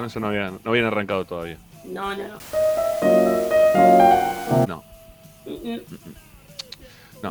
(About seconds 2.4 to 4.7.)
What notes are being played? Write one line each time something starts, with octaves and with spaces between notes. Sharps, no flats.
D#5
E5
F#3 A#3 C#4 F4 D#5
E5
D#5
F#3 A#3 C#4 F4 F5
G5
F#5
C3 F3 A#3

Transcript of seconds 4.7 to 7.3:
No, Mm, mm. no.